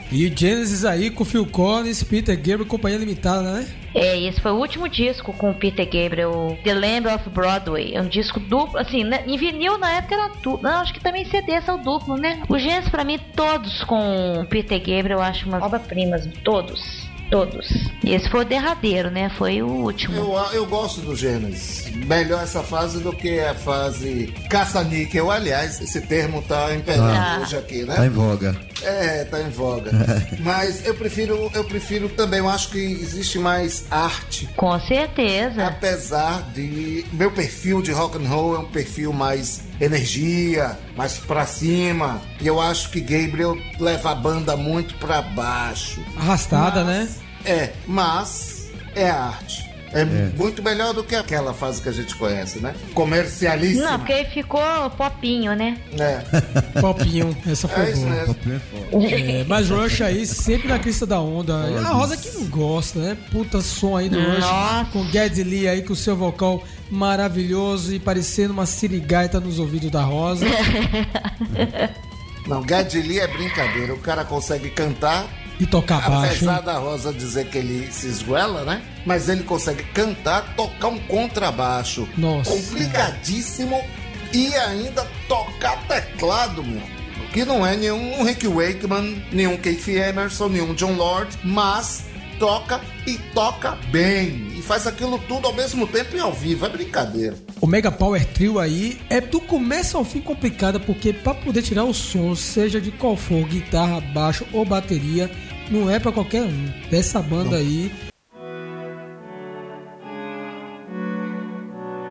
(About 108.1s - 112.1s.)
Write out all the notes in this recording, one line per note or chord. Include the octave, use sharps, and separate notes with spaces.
E3 B3 F#4 B4 E5
D3 F#3 A3
C#3 G#3 D4 G#4
F#3 A3 D4 F#4 B4
B2 F#3 B3 D4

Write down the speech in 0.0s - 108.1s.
E o Genesis aí com Phil Collins, Peter Gabriel, Companhia Limitada, né? É, esse foi o último disco com o Peter Gabriel, The Lamb of Broadway. É um disco duplo, assim, né, em vinil na época era duplo. Não, acho que também CD são duplo, né? O Genesis, pra mim, todos com Peter Gabriel, eu acho umas obras-primas, todos. Todos. E esse foi o derradeiro, né? Foi o último. Eu, eu gosto do Gênesis. Melhor essa fase do que a fase caça-níquel. Aliás, esse termo tá imperando Ah. hoje aqui, né? Tá em voga. É, tá em voga. Mas eu prefiro, eu prefiro também, eu acho que existe mais arte. Com certeza. Apesar de meu perfil de rock and roll é um perfil mais energia, mais pra cima. E eu acho que Gabriel leva a banda muito pra baixo. Arrastada, Mas- né? É, mas é arte. É, muito melhor do que aquela fase que a gente conhece, né? Comercialíssima. Não, porque aí ficou popinho, né? É. Popinho, essa foi É isso boa. mesmo. É, mas Rush aí sempre na crista da onda. A Rosa que não gosta, né? Puta som aí do Rush. Nossa. Com Geddy Lee aí com seu vocal maravilhoso e parecendo uma sirigaita nos ouvidos da Rosa. Não, Lee é brincadeira. O cara consegue cantar. E tocar baixo. Apesar da Rosa dizer que ele se esguela, né? Mas ele consegue cantar, tocar um contrabaixo. Nossa. Complicadíssimo. E ainda tocar teclado, meu. Que não é nenhum Rick Wakeman, nenhum Keith Emerson, nenhum John Lord, mas toca e toca bem. E faz aquilo tudo ao mesmo tempo e ao vivo. É brincadeira. O Mega Power Trio aí é do começo ao fim complicada, porque pra poder tirar o som, seja de qual for, guitarra, baixo ou bateria, não é pra qualquer um. Dessa banda aí